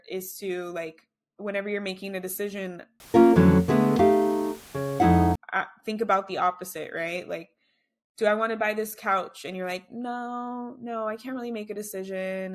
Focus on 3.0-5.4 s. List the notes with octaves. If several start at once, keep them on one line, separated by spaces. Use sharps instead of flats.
A#3 C#4 F4 A#4
F2 D3 E3 F#3 A3 C#4
D3 G#3 A3 B3
A3 D#4 G4 F5
C#3
F2 G#3 D#4 E4 F#5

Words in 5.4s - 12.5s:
uh, think about the opposite, right? Like do I want to buy this couch? And you're like, no, no, I can't really make a decision.